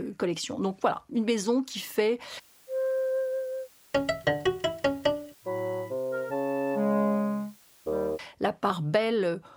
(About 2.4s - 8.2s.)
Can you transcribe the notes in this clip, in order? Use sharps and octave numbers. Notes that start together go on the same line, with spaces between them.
C5
C#4
E5
D3
F#4
E4
C#4
D4
A2 F#3 B5
C3
A#4
C#3 C#4 A5
G#3
D#2 G3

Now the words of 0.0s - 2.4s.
euh, collection. Donc voilà, une maison qui fait